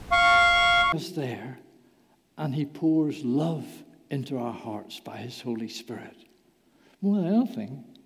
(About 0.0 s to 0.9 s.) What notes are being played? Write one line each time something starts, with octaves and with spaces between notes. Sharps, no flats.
F5 C#6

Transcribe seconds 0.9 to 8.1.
us there, and He pours love into our hearts by His Holy Spirit. More than anything,